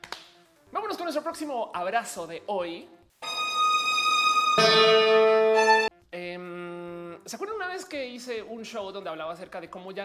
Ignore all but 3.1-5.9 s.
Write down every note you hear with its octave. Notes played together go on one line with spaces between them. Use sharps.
D#6
A3
A5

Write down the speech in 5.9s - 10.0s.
Em, ¿Se acuerdan una vez que hice un show donde hablaba acerca de cómo ya